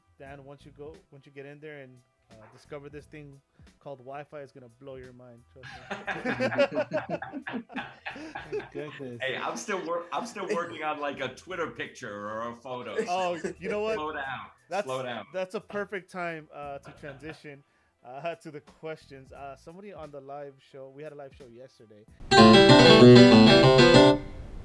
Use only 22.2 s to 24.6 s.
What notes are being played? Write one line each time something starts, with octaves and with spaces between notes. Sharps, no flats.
G4
A2 F4
G3 E4
C3 D4
B3
E3 G3 A3
B2
G3 B3
A2
E3 G3
C3
F3 B3
C3 D4